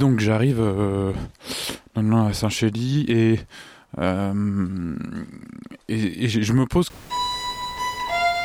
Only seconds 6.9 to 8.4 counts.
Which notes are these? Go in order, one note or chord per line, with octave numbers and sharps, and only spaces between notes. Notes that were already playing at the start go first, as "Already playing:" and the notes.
B5
B5
F5